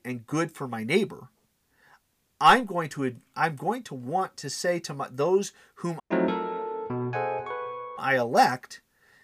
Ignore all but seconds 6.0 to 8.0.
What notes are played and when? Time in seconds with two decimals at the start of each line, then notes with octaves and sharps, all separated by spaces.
6.11 F3 F#3 A3 C4 D#4 E4
6.28 A4 A#4
6.90 B2
7.13 G#4 A4 C5 D#5 F#5 G#5
7.46 B4 C#6